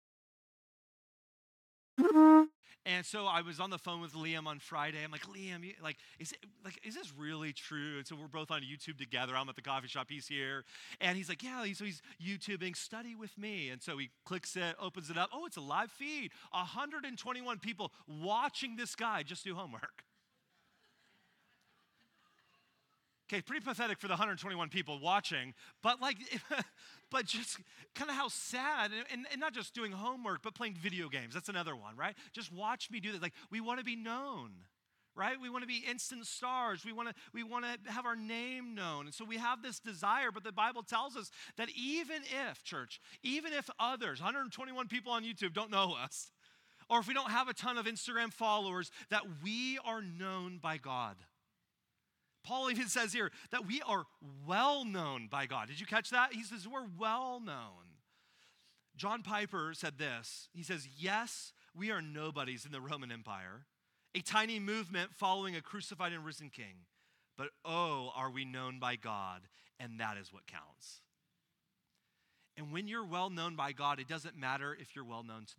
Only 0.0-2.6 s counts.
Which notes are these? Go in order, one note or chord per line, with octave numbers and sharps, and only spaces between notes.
C4
F4
A4
D#4